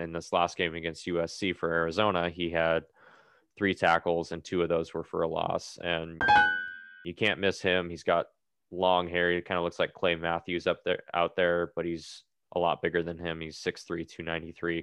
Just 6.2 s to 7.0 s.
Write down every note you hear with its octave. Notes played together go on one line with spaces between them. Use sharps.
G6
G#5
F#6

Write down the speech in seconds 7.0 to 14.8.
you can't miss him. He's got long hair. He kind of looks like Clay Matthews up there out there, but he's a lot bigger than him. He's 6'3, 293,